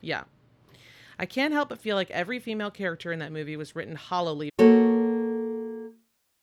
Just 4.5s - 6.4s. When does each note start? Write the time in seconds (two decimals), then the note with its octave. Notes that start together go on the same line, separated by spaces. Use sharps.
4.59 A#3 F#4 A4 C#5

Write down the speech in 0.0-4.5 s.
Yeah. I can't help but feel like every female character in that movie was written hollowly